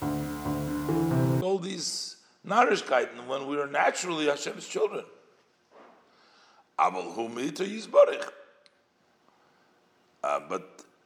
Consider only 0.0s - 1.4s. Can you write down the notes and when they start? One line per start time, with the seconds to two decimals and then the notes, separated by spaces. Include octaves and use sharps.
0.02 D2
0.24 D3
0.45 D2
0.67 D3
0.89 E3
1.11 C3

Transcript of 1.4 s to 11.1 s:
all these narishkeiten when we are naturally Hashem's children? Uh, but